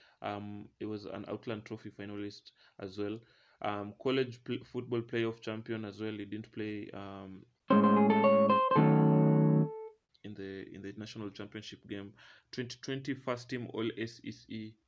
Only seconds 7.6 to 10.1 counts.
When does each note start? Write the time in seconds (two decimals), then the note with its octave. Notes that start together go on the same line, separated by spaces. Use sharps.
7.70 A2 G#3 C#4 C5
7.84 C5
7.96 G#4
8.10 A4
8.24 C#5
8.50 C5
8.71 C5
8.76 D#3 F#3 A3 C#4 A4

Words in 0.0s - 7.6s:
Um, it was an Outland Trophy finalist as well. Um, college pl- football playoff champion as well. He didn't play um,